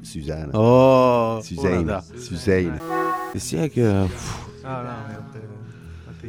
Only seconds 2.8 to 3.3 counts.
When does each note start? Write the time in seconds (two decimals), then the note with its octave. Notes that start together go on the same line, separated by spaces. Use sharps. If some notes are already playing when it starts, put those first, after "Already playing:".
Already playing: E3
2.89 F#4